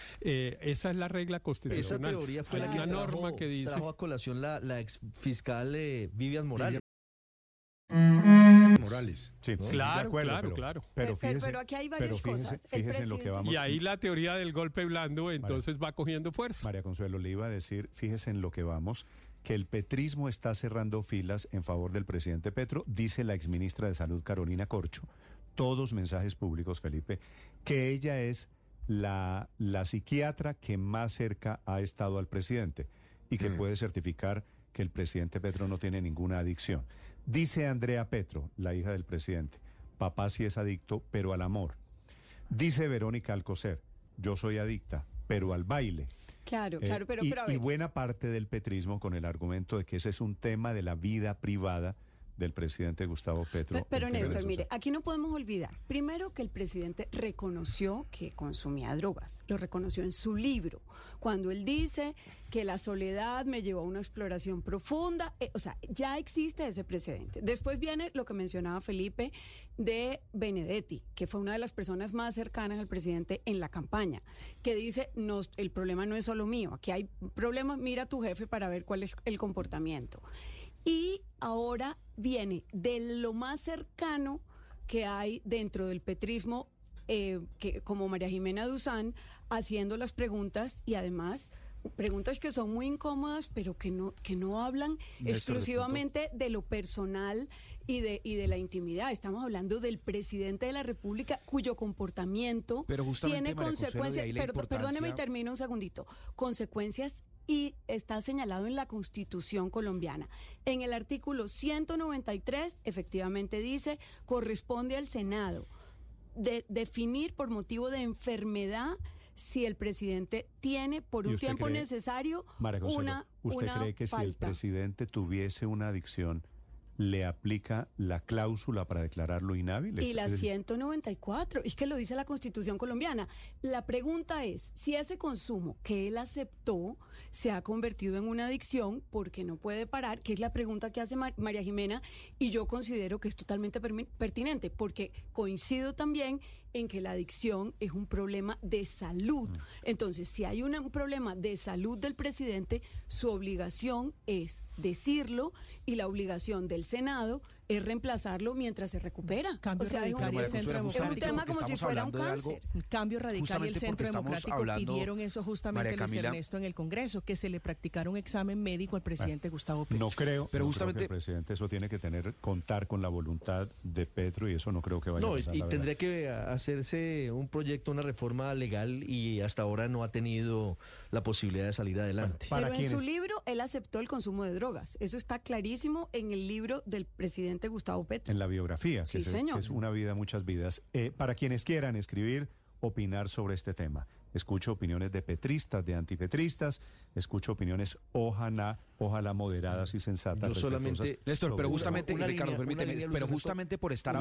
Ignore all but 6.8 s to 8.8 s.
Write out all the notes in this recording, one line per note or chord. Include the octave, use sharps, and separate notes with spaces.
E3
G#3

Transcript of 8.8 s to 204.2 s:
Vivian Morales. Sí, ¿no? Claro, acuerdo, claro, pero, claro. Pero, fíjese, pero aquí hay varias pero fíjese- cosas. El fíjese en lo que presidente- vamos. Y ahí la teoría del golpe blando entonces va cogiendo fuerza. María Consuelo le iba a decir, fíjese en lo que vamos, que el petrismo está cerrando filas en favor del presidente Petro, dice la exministra de Salud Carolina Corcho, todos mensajes públicos, Felipe, que ella es la, la psiquiatra que más cerca ha estado al presidente y que puede certificar que el presidente Petro no tiene ninguna adicción. Dice Andrea Petro, la hija del presidente, papá sí es adicto, pero al amor. Dice Verónica Alcocer, yo soy adicta, pero al baile. Claro, Eh, claro, pero, y, pero a y buena parte del petrismo con el argumento de que ese es un tema de la vida privada del presidente Gustavo Petro. Pe- Pero Néstor, mire, aquí no podemos olvidar, primero que el presidente reconoció que consumía drogas, lo reconoció en su libro, cuando él dice que la soledad me llevó a una exploración profunda, eh, o sea, ya existe ese precedente. Después viene lo que mencionaba Felipe de Benedetti, que fue una de las personas más cercanas al presidente en la campaña, que dice, no, el problema no es solo mío, aquí hay problemas, mira a tu jefe para ver cuál es el comportamiento. Y ahora viene de lo más cercano que hay dentro del petrismo, eh, que, como María Jimena Duzán, haciendo las preguntas y además preguntas que son muy incómodas, pero que no, que no hablan Néstor, exclusivamente de lo personal y de, y de la intimidad. Estamos hablando del presidente de la República cuyo comportamiento Pero tiene María consecuencias. Perdóneme y termino un segundito. Consecuencias y está señalado en la Constitución colombiana. En el artículo 193, efectivamente dice, corresponde al Senado de definir por motivo de enfermedad si el presidente tiene por ¿Y un tiempo cree- necesario María Consuelo, una, ¿usted una cree que si el presidente tuviese una adicción, le aplica la cláusula para declararlo inhábil? Y la Es decir, 194, es que lo dice la Constitución colombiana. La pregunta es, si ese consumo que él aceptó se ha convertido en una adicción, porque no puede parar? Que es la pregunta que hace Mar- María Jimena y yo considero que es totalmente pertinente, porque coincido también en que la adicción es un problema de salud. Entonces, si hay una- un problema de salud del presidente, su obligación es decirlo y la obligación del Senado es reemplazarlo mientras se recupera. Cambio o sea, radical y el es un Centro tema Democrático. como si fuera un cáncer. Cambio radical y el Centro Democrático hablando, pidieron eso justamente Luis Ernesto en el Congreso, que se le practicara un examen médico al presidente Gustavo Petro. No creo, Pero no justamente- creo que el presidente eso tiene que tener, contar con la voluntad de Petro y eso no creo que vaya No, a y, pasar. y la verdad. tendría que hacerse un proyecto, una reforma legal y hasta ahora no ha tenido la posibilidad de salir adelante. Pero en su libro él aceptó el consumo de drogas. Eso está clarísimo en el libro del presidente Gustavo Petro. En la biografía, que, Sí, es, señor. que es una vida, muchas vidas. Eh, para quienes quieran escribir, opinar sobre este tema. Escucho opiniones de petristas, de antipetristas, escucho opiniones ojalá, ojalá moderadas y sensatas. Yo solamente- Néstor, pero justamente, una Ricardo, línea- permíteme, línea, pero justamente por estar La